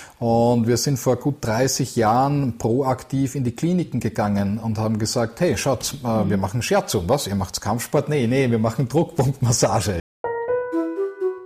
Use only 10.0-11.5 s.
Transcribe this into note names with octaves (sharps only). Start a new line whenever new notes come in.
A#4
B4
E4
G4
F#4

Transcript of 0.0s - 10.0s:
Und wir sind vor gut 30 Jahren proaktiv in die Kliniken gegangen und haben gesagt, hey, schaut, äh, wir machen Scherzo. Was? Ihr macht Kampfsport? Nee, nee, wir machen Druckpunktmassage.